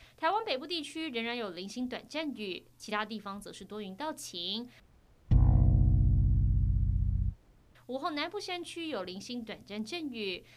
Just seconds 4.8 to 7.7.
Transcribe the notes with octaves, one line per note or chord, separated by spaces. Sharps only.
F#1 B1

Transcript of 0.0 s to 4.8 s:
台湾北部地区仍然有零星短暂雨，其他地方则是多云到晴。